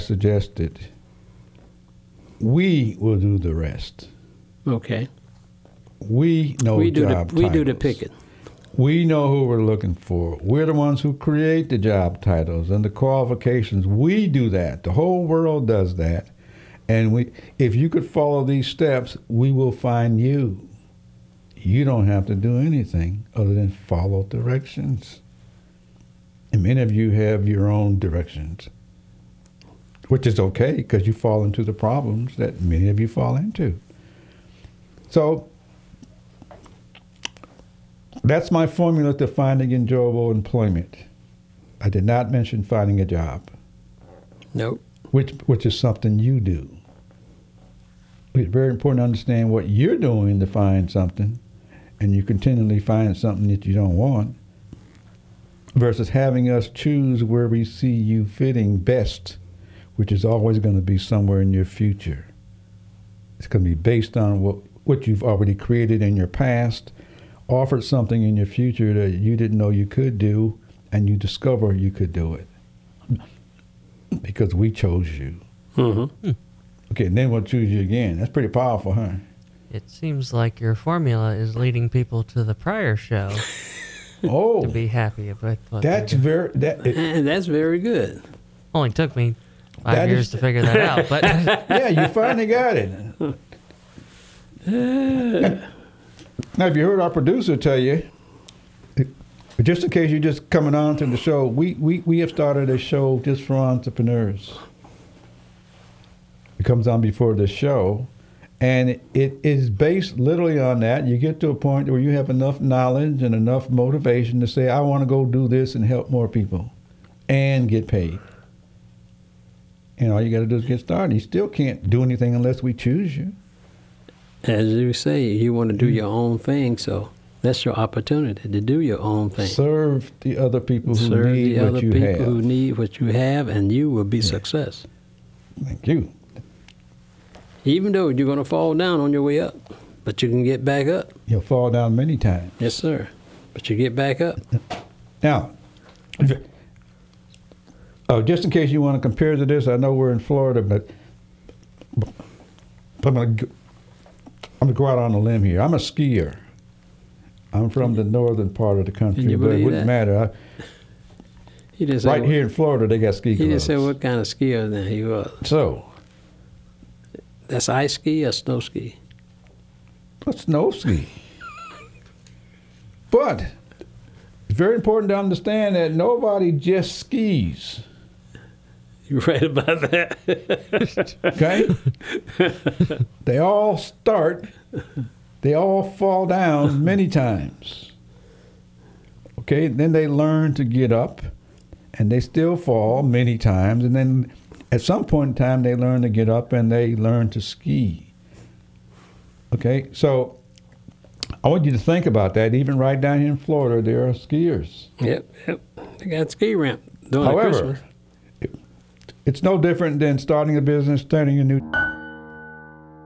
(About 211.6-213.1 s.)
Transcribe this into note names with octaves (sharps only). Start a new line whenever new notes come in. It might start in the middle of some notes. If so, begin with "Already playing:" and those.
Already playing: D#2
F#6